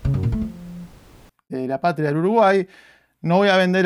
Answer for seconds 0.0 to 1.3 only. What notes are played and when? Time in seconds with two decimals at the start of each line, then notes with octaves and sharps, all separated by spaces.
0.05 C#3
0.14 F#2
0.23 A#2
0.32 A3
0.41 F3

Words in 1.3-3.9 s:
de la patria del Uruguay, no voy a vender